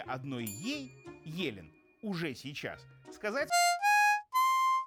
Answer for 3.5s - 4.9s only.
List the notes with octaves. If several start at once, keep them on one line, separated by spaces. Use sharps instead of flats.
F5
G#5
C6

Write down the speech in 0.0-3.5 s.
одной ей, Елен, уже сейчас сказать